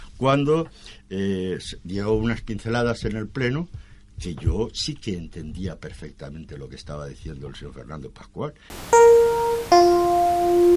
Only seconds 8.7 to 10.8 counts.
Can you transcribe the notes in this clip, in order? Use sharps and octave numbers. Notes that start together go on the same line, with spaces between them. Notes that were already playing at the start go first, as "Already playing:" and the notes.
A#4
F4